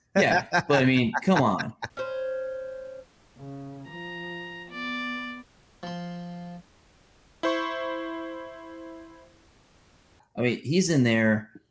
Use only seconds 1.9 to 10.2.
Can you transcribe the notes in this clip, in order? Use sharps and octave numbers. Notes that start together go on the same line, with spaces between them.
C#4 C5
C#3
F3 A#5
B3 D5
F3 C6
E4 C5 C#6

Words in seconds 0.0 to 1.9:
yeah, but I mean, come on.